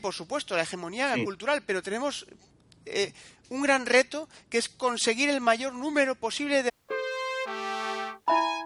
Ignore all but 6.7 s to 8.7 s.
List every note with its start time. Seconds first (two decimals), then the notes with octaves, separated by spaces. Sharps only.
6.90 A4 C5
7.46 A3 G4
8.28 E4 E5 G#5 B5